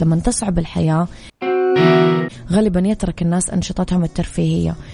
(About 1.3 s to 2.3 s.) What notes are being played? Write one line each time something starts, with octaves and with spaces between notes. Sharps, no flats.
C4 F#4
D3 E3 B3 A#4 D5 E5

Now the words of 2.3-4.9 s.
غالبا يترك الناس أنشطتهم الترفيهية.